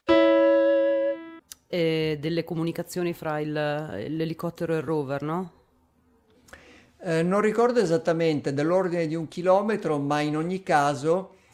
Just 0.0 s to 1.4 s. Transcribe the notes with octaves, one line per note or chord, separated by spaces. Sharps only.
E4 C#5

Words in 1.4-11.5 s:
eh, delle comunicazioni fra il, l'elicottero e il rover, no? Eh, non ricordo esattamente dell'ordine di un chilometro, ma in ogni caso,